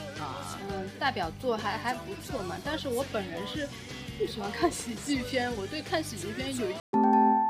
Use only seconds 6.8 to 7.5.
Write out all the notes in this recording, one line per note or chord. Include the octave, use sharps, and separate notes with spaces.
A3 C4 G4 A5
G5
A5